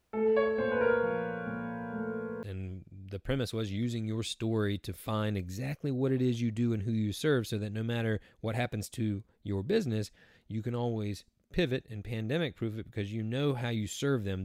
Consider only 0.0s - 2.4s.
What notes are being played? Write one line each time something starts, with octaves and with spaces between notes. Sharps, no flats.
A3 A4
C#5
A#2 C5
B4
A#4
F3
A#2
A3